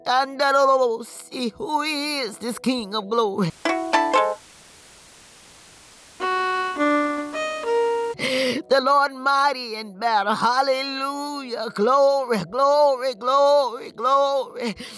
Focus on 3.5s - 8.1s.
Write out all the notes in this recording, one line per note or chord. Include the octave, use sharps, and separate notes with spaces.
E4 F#4
D3 E4 A5 B5
G#3 A4 C5
F#4
D4
D#5
A#4